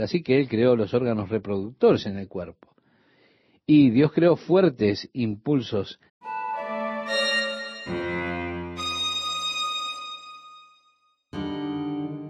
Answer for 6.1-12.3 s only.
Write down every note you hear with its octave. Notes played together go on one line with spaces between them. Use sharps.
B4 A5
A3 D5 E5
C#5 F6 A#6
F2
D#6
D3 D#3 G3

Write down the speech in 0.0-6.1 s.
así que Él creó los órganos reproductores en el cuerpo. Y Dios creó fuertes impulsos